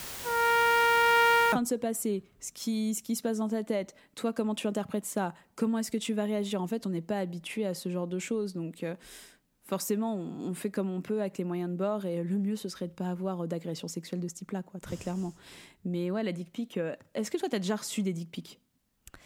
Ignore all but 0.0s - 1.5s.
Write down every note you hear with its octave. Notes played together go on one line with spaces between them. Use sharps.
A#4